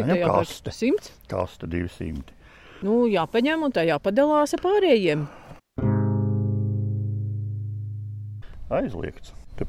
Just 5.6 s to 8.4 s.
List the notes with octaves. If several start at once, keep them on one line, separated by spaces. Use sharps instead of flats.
G#2 C3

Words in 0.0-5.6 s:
Cik jāņem kaste. 100? Kaste 200. Nu, jāpaņem un tā jāpadalās ar pārējiem.